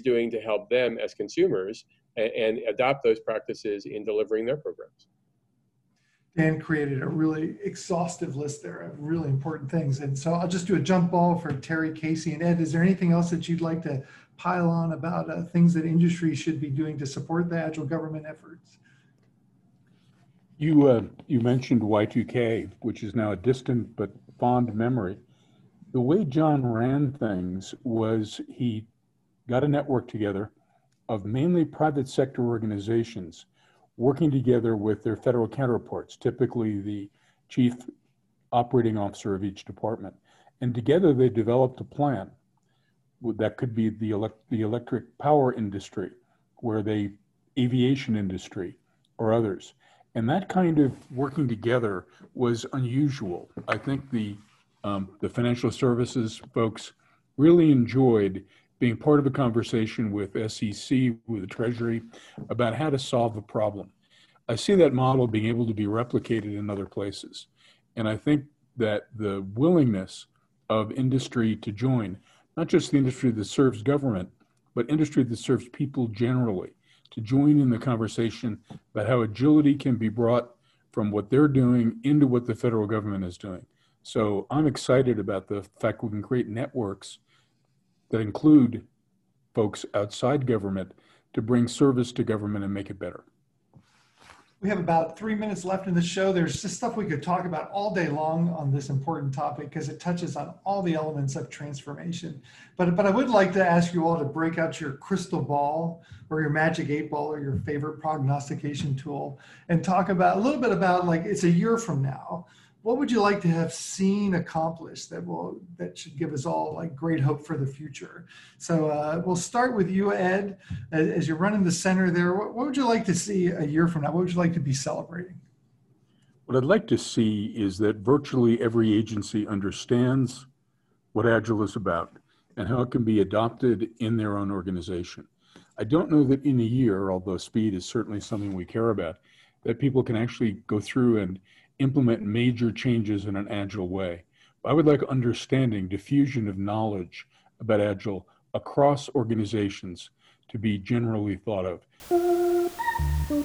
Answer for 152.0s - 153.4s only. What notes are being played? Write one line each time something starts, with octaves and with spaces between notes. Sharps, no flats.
F4
A#5
D2
D4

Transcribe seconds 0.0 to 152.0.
doing to help them as consumers and, and adopt those practices in delivering their programs. Dan created a really exhaustive list there of really important things. And so I'll just do a jump ball for Terry, Casey, and Ed. Is there anything else that you'd like to pile on about uh, things that industry should be doing to support the agile government efforts? You uh, you mentioned Y2K, which is now a distant but fond memory. The way John ran things was he got a network together of mainly private sector organizations working together with their federal counterparts, typically the chief operating officer of each department. And together they developed a plan that could be the, elect- the electric power industry, where they aviation industry or others. And that kind of working together was unusual. I think the um, the financial services folks really enjoyed being part of a conversation with SEC, with the Treasury, about how to solve a problem. I see that model being able to be replicated in other places. And I think that the willingness of industry to join, not just the industry that serves government, but industry that serves people generally, to join in the conversation about how agility can be brought from what they're doing into what the federal government is doing. So I'm excited about the fact we can create networks that include folks outside government to bring service to government and make it better. We have about three minutes left in the show. There's just stuff we could talk about all day long on this important topic because it touches on all the elements of transformation. But, but I would like to ask you all to break out your crystal ball or your magic eight ball or your favorite prognostication tool and talk about a little bit about like it's a year from now what would you like to have seen accomplished that will that should give us all like great hope for the future? So uh, we'll start with you ed. As, you're running the center there what, what would you like to see a year from now? What would you like to be celebrating? What i'd like to see is that virtually every agency understands what agile is about and how it can be adopted in their own organization. I don't know that in a year although speed is certainly something we care about that people can actually go through and implement major changes in an agile way. I would like understanding, diffusion of knowledge about agile across organizations to be generally thought of.